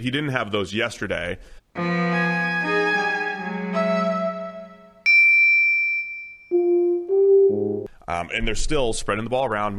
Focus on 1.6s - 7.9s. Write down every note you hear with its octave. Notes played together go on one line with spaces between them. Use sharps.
F3 B3
G#5
D#4 G#4
G3
F#3 G#3
E5
D7
F4
G4
G#2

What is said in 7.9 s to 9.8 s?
um, and they're still spreading the ball around.